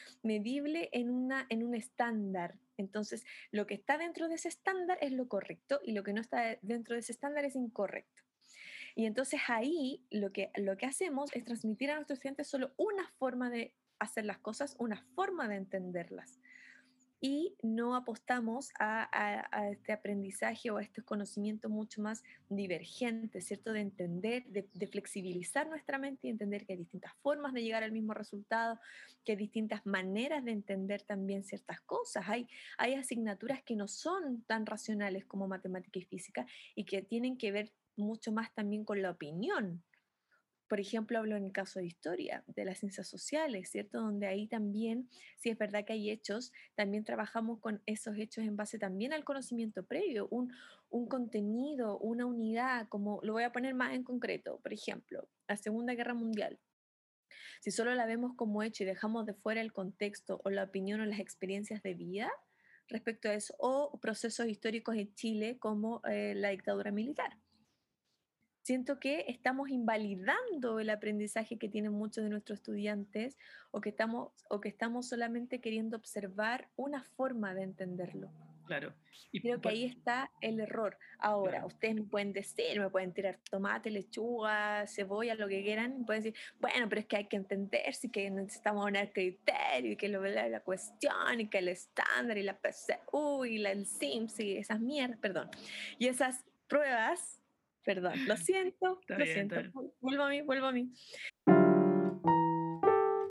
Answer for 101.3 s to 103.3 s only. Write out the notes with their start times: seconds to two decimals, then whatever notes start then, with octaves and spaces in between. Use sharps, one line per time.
101.47 D3 F#3 G3 E4 F4
102.24 E3 A#5
102.83 G4 A4